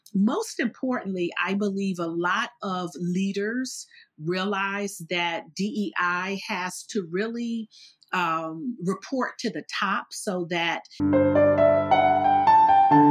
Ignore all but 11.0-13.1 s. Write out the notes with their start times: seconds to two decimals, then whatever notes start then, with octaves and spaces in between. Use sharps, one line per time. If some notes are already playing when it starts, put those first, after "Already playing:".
Already playing: G2 D3
11.13 C5
11.35 D5
11.58 E5
11.91 F#5
12.24 G5
12.47 A5
12.69 G5
12.91 D3 A5